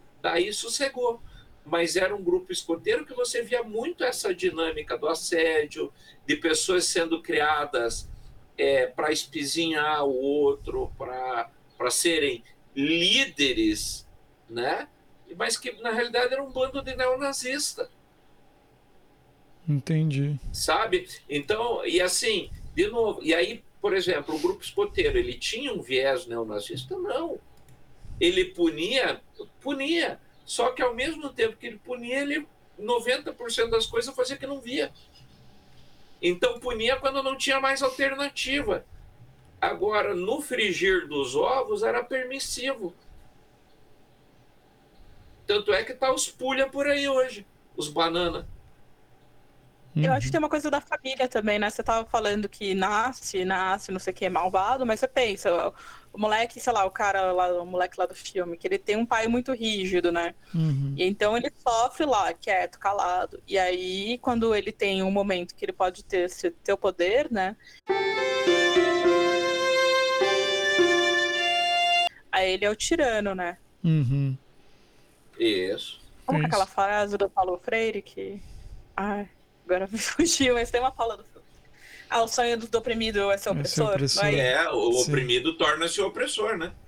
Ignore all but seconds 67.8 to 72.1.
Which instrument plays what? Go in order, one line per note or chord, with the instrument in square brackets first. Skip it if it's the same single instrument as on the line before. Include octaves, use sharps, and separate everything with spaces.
[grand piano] G4 [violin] A4
[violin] C5
[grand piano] F4 [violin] D5
[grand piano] F4 [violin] E5
[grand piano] F4 [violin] C5
[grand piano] G4 [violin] D5
[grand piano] F4
[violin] F5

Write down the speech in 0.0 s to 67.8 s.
Daí sossegou. Mas era um grupo escoteiro que você via muito essa dinâmica do assédio, de pessoas sendo criadas é, para espizinhar o outro, para serem líderes, né? mas que na realidade era um bando de neonazista. Entendi. Sabe? Então, e assim, de novo, e aí, por exemplo, o grupo escoteiro, ele tinha um viés neonazista? Não. Ele punia, punia, só que ao mesmo tempo que ele punia, ele 90% das coisas fazia que não via. Então punia quando não tinha mais alternativa. Agora, no frigir dos ovos era permissivo. Tanto é que tá os pulha por aí hoje, os banana Eu acho que tem uma coisa da família também, né? Você tava falando que nasce, nasce, não sei o que, é malvado, mas você pensa, o moleque, sei lá, o cara lá, o moleque lá do filme, que ele tem um pai muito rígido, né? Uhum. E então ele sofre lá, quieto, calado. E aí, quando ele tem um momento que ele pode ter esse teu poder, né?